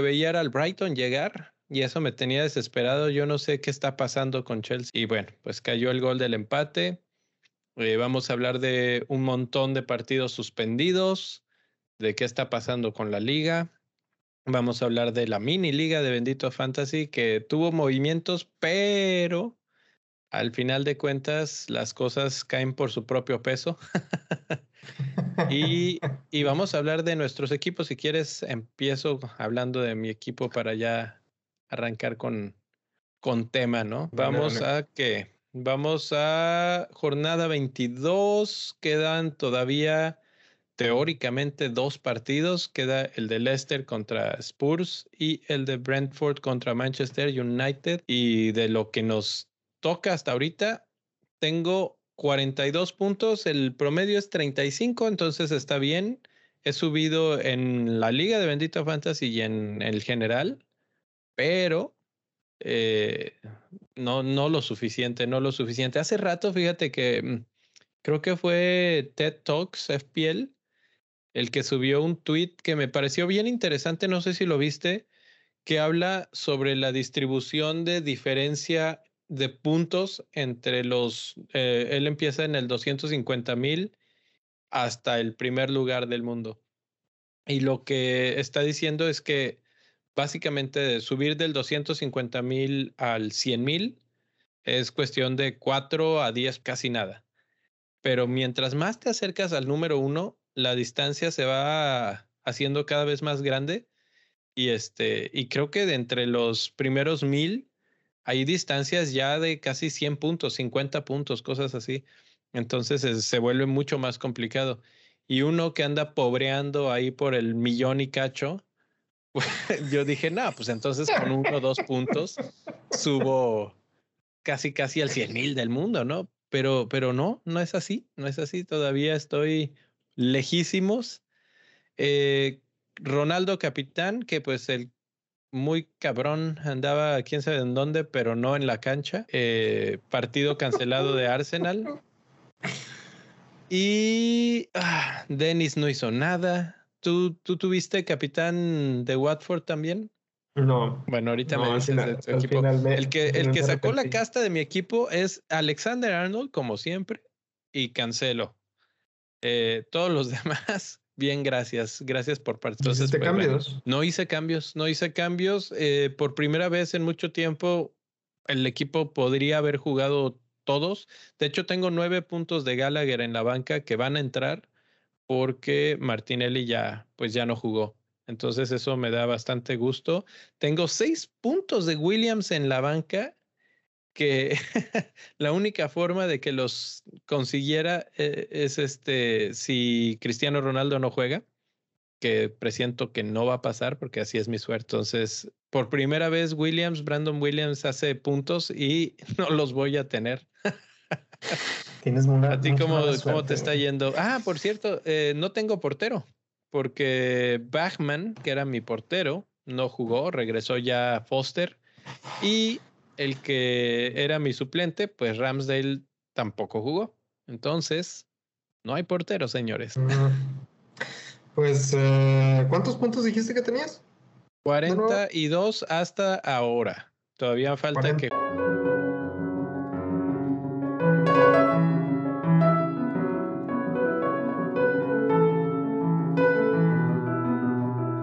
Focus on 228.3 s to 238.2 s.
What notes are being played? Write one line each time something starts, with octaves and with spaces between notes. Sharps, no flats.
C#4 C#5
F#2
B4
F#3
C#3 B4
C#4
F#2
F#3
C#3
C#4
F#2
F#3
C#3
C#3
C#3
C#4
E3 B4
C#3
C#5
C#3 B4
C#5
C#4 E5
E3
C#3
C#3
C#4
E3
E4 E5
C#3
B3
F#3
E4
C#3
B3 C#5
F#3
B4
E4
C#3 C#5
B3
C#5
F#3
C#3 B4
C#3
B4
A3
E3 A4
C#3
C#3
A3
E3
C#3
C#3 B4
A3
E3
B2
B2
E4
B3
B2
B2
E4